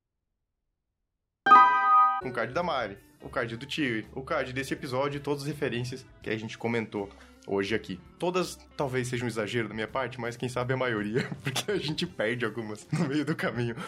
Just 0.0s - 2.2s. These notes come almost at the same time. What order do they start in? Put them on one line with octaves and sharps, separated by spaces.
G5 D#6 B5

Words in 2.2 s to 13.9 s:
com o card da Mari, o card do Tio, o card desse episódio e todas as referências que a gente comentou hoje aqui. Todas talvez sejam um exagero da minha parte, mas quem sabe a maioria, porque a gente perde algumas no meio do caminho.